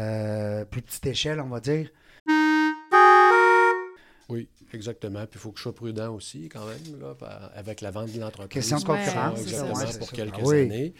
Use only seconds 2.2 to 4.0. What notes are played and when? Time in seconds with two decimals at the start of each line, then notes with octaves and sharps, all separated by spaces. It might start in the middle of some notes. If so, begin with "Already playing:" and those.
2.28 D#4
2.93 F#4 G#4 G5
3.30 A#4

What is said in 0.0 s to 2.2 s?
plus petite échelle, on va dire.